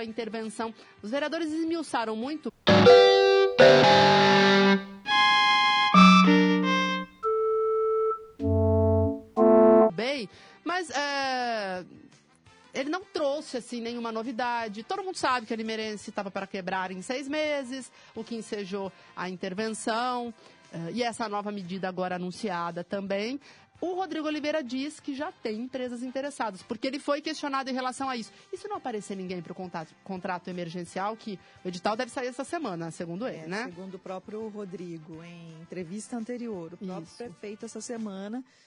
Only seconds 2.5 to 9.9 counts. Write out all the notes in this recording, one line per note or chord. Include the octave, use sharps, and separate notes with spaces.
G#2 F#3 D5
G4 B4 F5
B3 G4 C5 D5 E5
G3 G#5
G#5 C6
F#3 D6 E6
D4 A#4
C5
A4
F#2 A3
A3 B3 F4